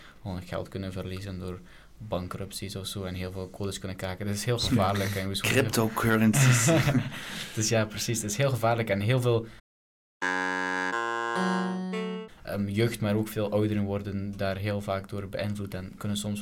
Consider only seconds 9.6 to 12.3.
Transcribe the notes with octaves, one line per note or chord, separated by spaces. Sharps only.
F#2
A#2
F#3
A3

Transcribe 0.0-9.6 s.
gewoon geld kunnen verliezen door bankrupties of zo en heel veel codes kunnen kraken. Dat is heel gevaarlijk. en cryptocurrencies. dus ja, precies. Het is heel gevaarlijk en heel veel